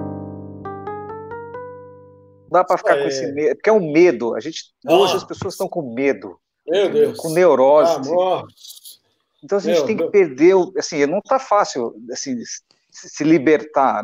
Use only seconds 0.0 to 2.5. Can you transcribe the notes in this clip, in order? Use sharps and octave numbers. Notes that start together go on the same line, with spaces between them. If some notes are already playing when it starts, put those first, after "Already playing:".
Already playing: G2 D3 G3 C4 D#4 G4
G4
G#4
A4
A#4
B4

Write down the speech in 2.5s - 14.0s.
dá para ficar É. com esse medo, porque é um medo. A gente Ah. hoje as pessoas estão com medo, Meu Deus. com neurose. Amor. Então a gente Meu, tem que meu. perder, o- assim, não está fácil assim, se libertar,